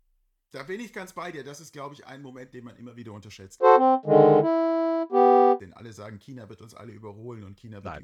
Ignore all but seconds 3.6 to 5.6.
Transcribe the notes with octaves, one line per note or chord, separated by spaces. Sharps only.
F#4 A4 C5
C4
D3 D#3 G#3
E4
B3 G4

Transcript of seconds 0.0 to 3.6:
Da bin ich ganz bei dir. Das ist, glaube ich, ein Moment, den man immer wieder unterschätzt.